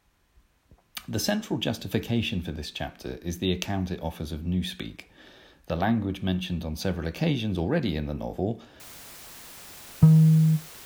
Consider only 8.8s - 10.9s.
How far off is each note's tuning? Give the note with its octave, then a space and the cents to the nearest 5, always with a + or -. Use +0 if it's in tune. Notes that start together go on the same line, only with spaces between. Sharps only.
D#3 +30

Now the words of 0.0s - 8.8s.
The central justification for this chapter is the account it offers of Newspeak, the language mentioned on several occasions already in the novel,